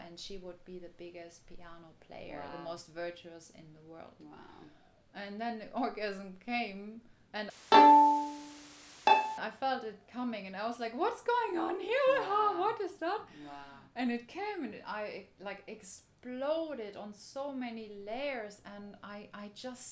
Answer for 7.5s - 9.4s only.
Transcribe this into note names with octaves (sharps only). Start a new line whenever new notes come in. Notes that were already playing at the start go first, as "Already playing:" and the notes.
D4 A4
A5